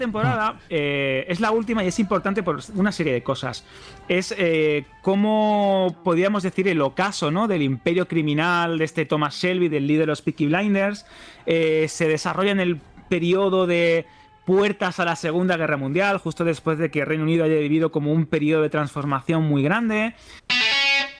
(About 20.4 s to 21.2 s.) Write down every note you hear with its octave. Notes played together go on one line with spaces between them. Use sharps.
B3
A3
C#4